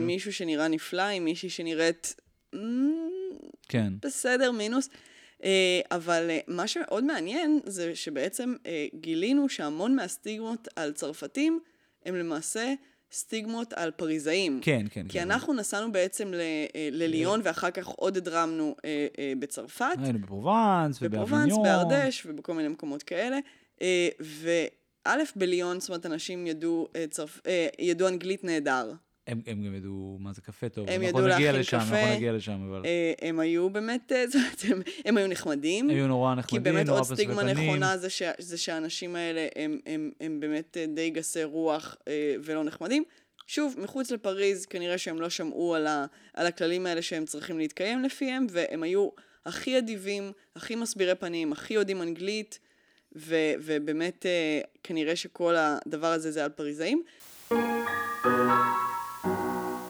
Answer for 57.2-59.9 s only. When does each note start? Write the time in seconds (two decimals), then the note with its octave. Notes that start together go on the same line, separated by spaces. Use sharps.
57.51 A#3 G#5
57.86 D6 G#6 A#6
58.24 B2 D#6 G#6
58.48 A#5 B5 C#6 E6 G#6
59.24 B1 F#3